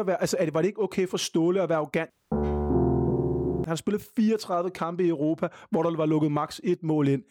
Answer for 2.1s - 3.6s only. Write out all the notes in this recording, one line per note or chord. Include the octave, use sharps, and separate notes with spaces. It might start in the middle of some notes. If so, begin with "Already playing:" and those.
D2
C3 F3
D2
C3 F3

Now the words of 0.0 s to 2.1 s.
at være, altså er det, var det ikke okay for Ståle at være arrogant?